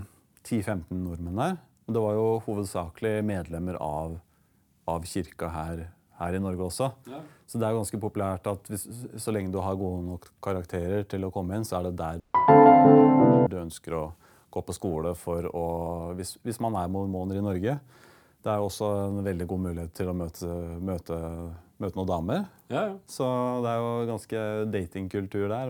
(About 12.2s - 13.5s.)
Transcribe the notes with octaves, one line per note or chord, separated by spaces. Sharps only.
B5
D3 A3 C4 F5 A5
F5 A5
D3 A3 C4
C3 G3 B3 E4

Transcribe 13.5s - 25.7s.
du ønsker å gå på skole for å Hvis, hvis man er mormoner i Norge. Det er jo også en veldig god mulighet til å møte, møte, møte noen damer. Ja, ja. Så det er jo ganske datingkultur der.